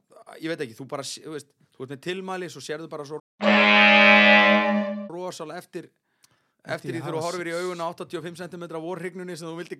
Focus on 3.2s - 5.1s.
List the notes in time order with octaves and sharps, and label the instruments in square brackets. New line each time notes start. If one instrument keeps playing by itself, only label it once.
[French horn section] G#2 [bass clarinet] G#3 [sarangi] D5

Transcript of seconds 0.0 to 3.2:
ég veit ekki, þú bara, þú veist þú ert með tilmæli, svo sérðu bara svo